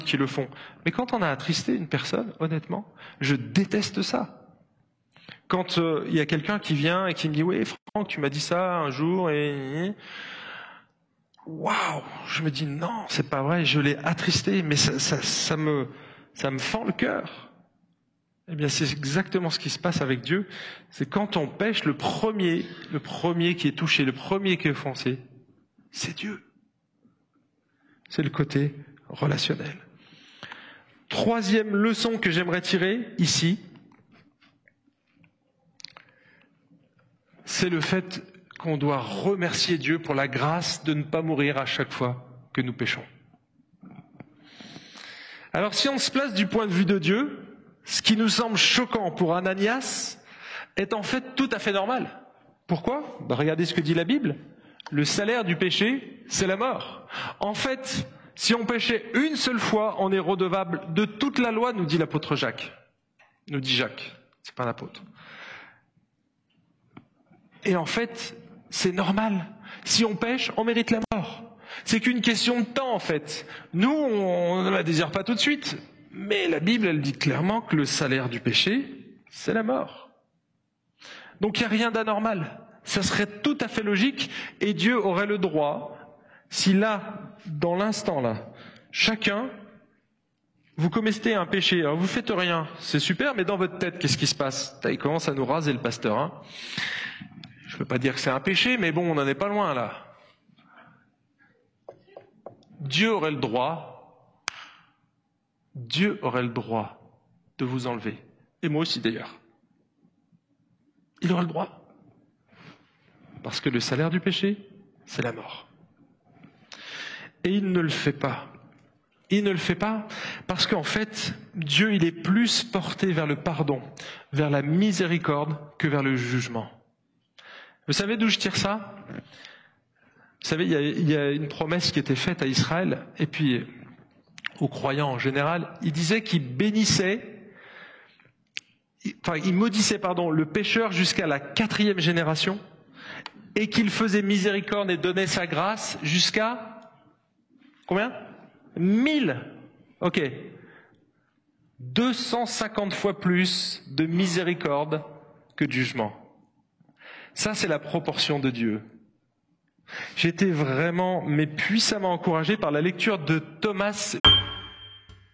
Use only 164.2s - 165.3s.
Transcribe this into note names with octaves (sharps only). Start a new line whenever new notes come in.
G7